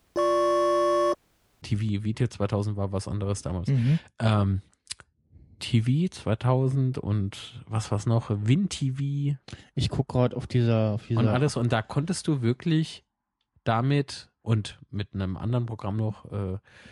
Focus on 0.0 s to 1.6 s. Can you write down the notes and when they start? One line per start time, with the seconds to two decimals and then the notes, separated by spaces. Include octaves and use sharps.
0.16 F4 D5 C#6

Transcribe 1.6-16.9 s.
TV, Video 2000 war was anderes damals. Mhm. Ähm, TV 2000 und was war's noch? WinTV Ich guck gerade auf dieser, auf dieser und alles. Und da konntest du wirklich damit und mit einem anderen Programm noch äh,